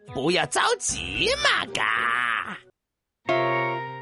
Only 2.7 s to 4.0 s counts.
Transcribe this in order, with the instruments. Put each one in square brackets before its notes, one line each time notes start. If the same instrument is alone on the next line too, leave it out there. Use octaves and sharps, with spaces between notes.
[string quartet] C3 A#4 A#5 [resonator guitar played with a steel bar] F4 E5 [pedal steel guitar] C#5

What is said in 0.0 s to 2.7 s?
不要着急嘛，嘎。